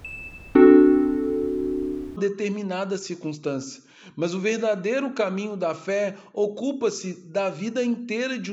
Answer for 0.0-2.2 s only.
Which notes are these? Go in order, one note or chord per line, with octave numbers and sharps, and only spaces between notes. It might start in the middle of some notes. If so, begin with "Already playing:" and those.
E7
C4 D4 F#4 A4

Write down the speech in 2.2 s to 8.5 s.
determinada circunstância. Mas o verdadeiro caminho da fé ocupa-se da vida inteira de